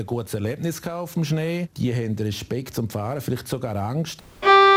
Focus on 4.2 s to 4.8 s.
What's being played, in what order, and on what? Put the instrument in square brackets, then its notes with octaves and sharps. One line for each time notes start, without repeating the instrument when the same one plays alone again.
[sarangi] G4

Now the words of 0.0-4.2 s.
ein gutes Erlebnis auf dem Schnee. Die haben Respekt zum Fahren, vielleicht sogar Angst.